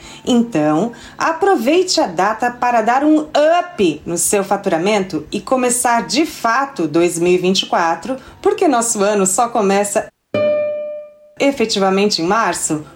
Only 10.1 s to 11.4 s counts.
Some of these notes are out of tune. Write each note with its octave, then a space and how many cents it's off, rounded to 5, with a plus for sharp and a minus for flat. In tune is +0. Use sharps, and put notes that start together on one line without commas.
D5 +30